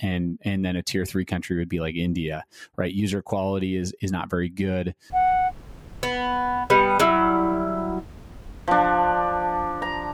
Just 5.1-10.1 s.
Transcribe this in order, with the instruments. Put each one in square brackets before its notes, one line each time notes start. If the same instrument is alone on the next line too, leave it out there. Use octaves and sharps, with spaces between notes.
[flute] F#5
[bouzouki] B3
G3 B3 D#5
F#3 G3 E4
[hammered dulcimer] F3 D4
A#5